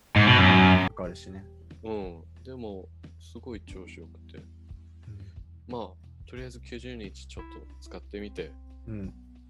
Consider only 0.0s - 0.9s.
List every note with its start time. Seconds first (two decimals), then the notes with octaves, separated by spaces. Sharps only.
0.16 G#2
0.27 B2
0.38 F#2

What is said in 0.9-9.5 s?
かかるしね。うん。でも、すごい調子よくて。まあ、とりあえず90日ちょっと使ってみて うん。